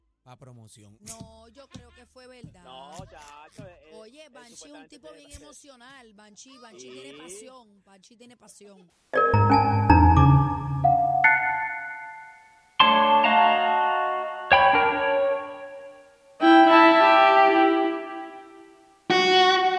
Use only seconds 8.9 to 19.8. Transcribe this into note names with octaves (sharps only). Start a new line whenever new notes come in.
A#4 D5 D#5
G#2 A#5
C#4 G#5 A5
E2 D4 D#4 A#5
C#3 D6
F5 F#5
A5 F#6 A6 C7 C#7
A3 D4 C#5 A5 C6
F#4 D#5 F5 A5 A#5
C#5 G5 B5
D4 A#4
C#5
E4 G5
E4 E5 A5
G4
E4
F#4